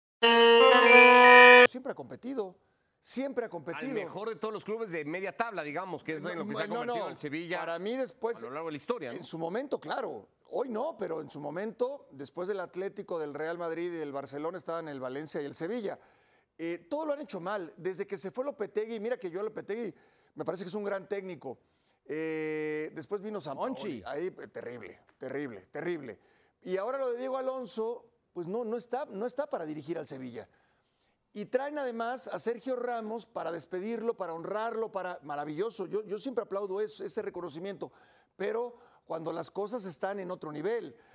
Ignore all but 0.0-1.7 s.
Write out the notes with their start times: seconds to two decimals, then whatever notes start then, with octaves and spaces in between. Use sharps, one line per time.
0.23 A#3 F7
0.60 C4
0.71 B3
0.81 A#3 D7
0.92 B3 D#7
1.24 A#6
1.33 A6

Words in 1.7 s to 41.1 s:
siempre ha competido siempre ha competido. El mejor de todos los clubes de media tabla, digamos, que es en lo que se ha convertido el Sevilla. Para mí después. A lo largo de la historia. En su momento, claro. Hoy no, pero en su momento, después del Atlético, del Real Madrid y del Barcelona, estaban el Valencia y el Sevilla. Eh, todo lo han hecho mal. Desde que se fue Lopetegui, mira que yo Lopetegui me parece que es un gran técnico. Eh, después vino Sampaoli. Ahí, eh, terrible, terrible, terrible. Y ahora lo de Diego Alonso, pues no, no, está, no está para dirigir al Sevilla. Y traen además a Sergio Ramos para despedirlo, para honrarlo, para maravilloso. Yo, yo siempre aplaudo eso, ese reconocimiento. Pero cuando las cosas están en otro nivel,